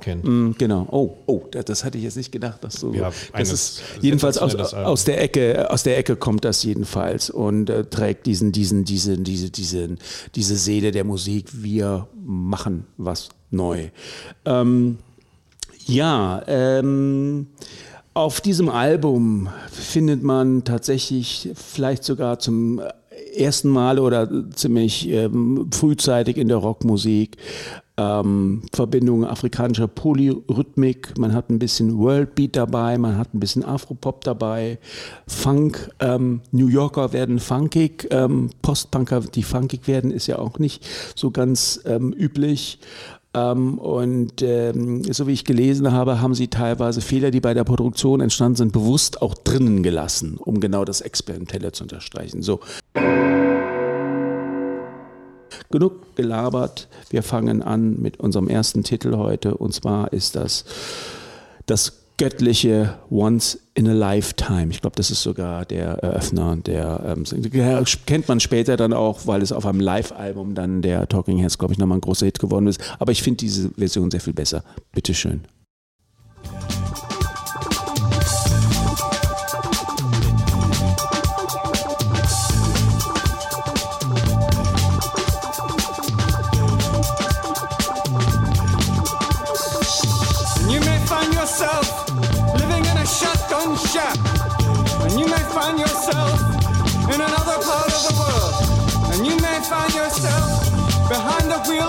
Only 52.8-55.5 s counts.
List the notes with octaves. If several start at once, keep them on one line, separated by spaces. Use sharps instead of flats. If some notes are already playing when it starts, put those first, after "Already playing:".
F#1 F#2 B3 G6 C#7 D#7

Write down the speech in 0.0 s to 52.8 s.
kennt. Mm, Genau. Oh, oh, das, das hatte ich jetzt nicht gedacht, dass so. Ja, das ist jedenfalls aus, aus der Ecke, aus der Ecke kommt das jedenfalls und äh, trägt diesen, diesen, diese, diese, diese, diese Seele der Musik. Wir machen was neu. Ähm, ja, ähm, auf diesem Album findet man tatsächlich vielleicht sogar zum ersten Mal oder ziemlich ähm, frühzeitig in der Rockmusik ähm, Verbindungen afrikanischer Polyrhythmik. Man hat ein bisschen Worldbeat dabei, man hat ein bisschen Afropop dabei, Funk. Ähm, New Yorker werden funkig, ähm, Postpunker, die funkig werden, ist ja auch nicht so ganz ähm, üblich. Ähm, und ähm, so wie ich gelesen habe, haben sie teilweise Fehler, die bei der Produktion entstanden sind, bewusst auch drinnen gelassen, um genau das Experimentelle zu unterstreichen. So,